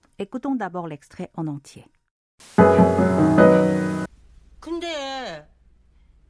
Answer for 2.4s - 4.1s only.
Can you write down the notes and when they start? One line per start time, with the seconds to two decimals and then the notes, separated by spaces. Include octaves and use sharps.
2.58 F#2 G#4 B4
2.79 F#2
2.98 F#3
3.18 D#3
3.38 F#3 B4 D#5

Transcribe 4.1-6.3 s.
근데